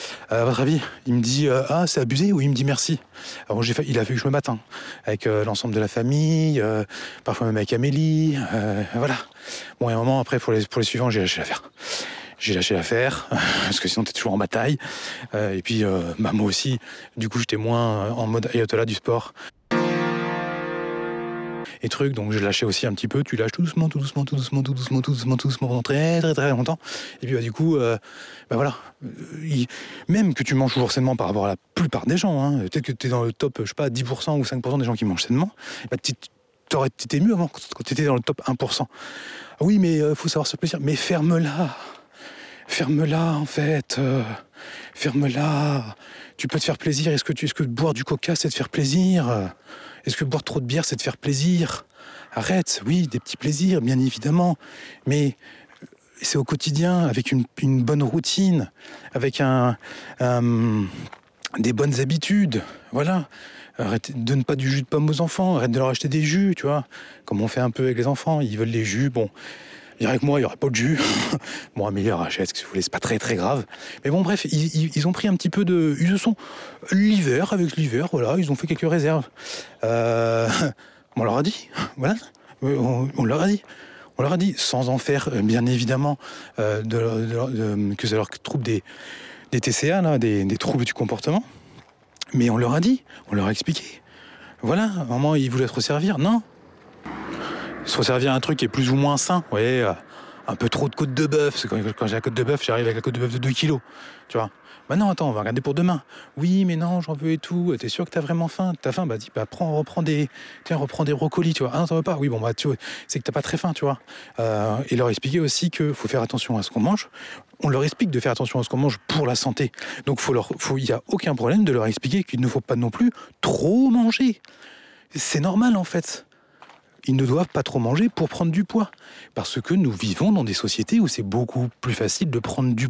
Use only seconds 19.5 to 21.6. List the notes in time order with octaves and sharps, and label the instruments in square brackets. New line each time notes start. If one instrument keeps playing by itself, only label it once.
[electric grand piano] D#3 F3 A#3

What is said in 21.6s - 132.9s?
et trucs, donc j'ai lâché aussi un petit peu. Tu lâches tout doucement, tout doucement, tout doucement, tout doucement, tout doucement, tout doucement pendant très très très longtemps. Et puis bah, du coup, euh, bah voilà, même que tu manges toujours sainement par rapport à la plupart des gens, hein, peut-être que tu es dans le top, je sais pas, 10% ou 5% des gens qui mangent sainement, bah, été mieux avant quand tu étais dans le top 1%. Oui, mais il faut savoir se plaisir. Mais ferme-la ferme-la en fait, euh, ferme-la. Tu peux te faire plaisir. Est-ce que, tu, est-ce que boire du coca, c'est te faire plaisir? Est-ce que boire trop de bière, c'est te faire plaisir? Arrête, oui, des petits plaisirs, bien évidemment. Mais c'est au quotidien, avec une, bonne routine, avec un, des bonnes habitudes. Voilà. Arrête, donne pas du jus de pomme aux enfants, arrête de leur acheter des jus, tu vois. Comme on fait un peu avec les enfants, ils veulent les jus, bon avec moi, il n'y aurait pas de jus. bon, améliore, achète ce que vous voulez, c'est pas très très grave. Mais bon, bref, ils, ont pris un petit peu de. Ils se sont. L'hiver, avec l'hiver, voilà, ils ont fait quelques réserves. Euh, on leur a dit, voilà, on, leur a dit. On leur a dit, sans en faire, bien évidemment, euh, de, que ça leur trouve des, des TCA, là, des, troubles du comportement. Mais on leur a dit, on leur a expliqué. Voilà, à un moment, ils voulaient se resservir. Non, se resservir un truc qui est plus ou moins sain. Vous voyez, euh, un peu trop de côte de bœuf. Quand, quand j'ai la côte de bœuf, j'arrive avec la côte de bœuf de 2 kilos. Tu vois Bah non, attends, on va regarder pour demain. Oui, mais non, j'en veux et tout. T'es sûr que t'as vraiment faim? T'as faim? Bah dis, bah prends, reprends des, tiens, reprends des brocolis, tu vois. Ah non, t'en veux pas? Oui, bon, bah tu c'est que t'as pas très faim, tu vois. Euh, et leur expliquer aussi qu'il faut faire attention à ce qu'on mange. On leur explique de faire attention à ce qu'on mange pour la santé. Donc faut leur, faut, il y a aucun problème de leur expliquer qu'il ne faut pas non plus trop manger. C'est normal en fait ils ne doivent pas trop manger pour prendre du poids. Parce que nous vivons dans des sociétés où c'est beaucoup plus facile de prendre du